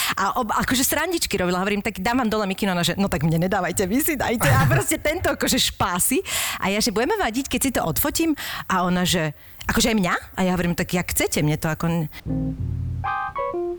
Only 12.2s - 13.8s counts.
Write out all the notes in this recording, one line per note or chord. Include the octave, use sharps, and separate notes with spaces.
A#1 D#3 C4
G1 F2 B2
G5 G#5 C6 D6 D#6 G6
B4 C#5 B5 C#6
F4